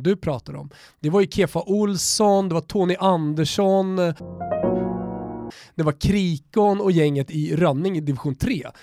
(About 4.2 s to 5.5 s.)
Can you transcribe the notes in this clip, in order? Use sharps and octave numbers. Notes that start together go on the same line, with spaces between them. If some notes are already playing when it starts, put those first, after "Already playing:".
Already playing: F#1 F2
F5
D#5
B1 A#2 F#3 C#5